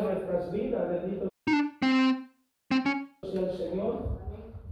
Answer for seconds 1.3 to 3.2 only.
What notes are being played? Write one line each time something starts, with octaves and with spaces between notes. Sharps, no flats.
D#4
D4
C4
C4
C#4